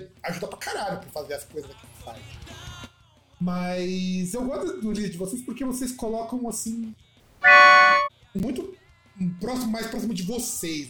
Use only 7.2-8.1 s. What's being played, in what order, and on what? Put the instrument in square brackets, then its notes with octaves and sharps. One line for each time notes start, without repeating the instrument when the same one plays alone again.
[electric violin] D5 C#6 [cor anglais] F#5 [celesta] A6 B6 D#7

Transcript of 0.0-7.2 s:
ajuda pra caralho pra fazer as coisas aqui no site. Mas eu gosto do release de vocês porque vocês colocam assim.